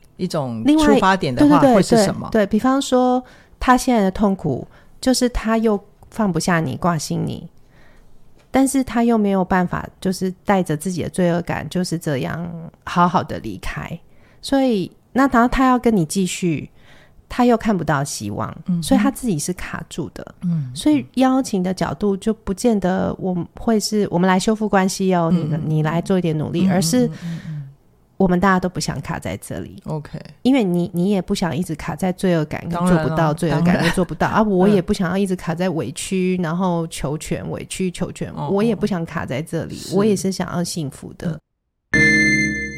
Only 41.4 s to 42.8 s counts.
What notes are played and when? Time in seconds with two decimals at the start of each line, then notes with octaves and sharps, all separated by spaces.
41.94 C#2 D#3 A6 C7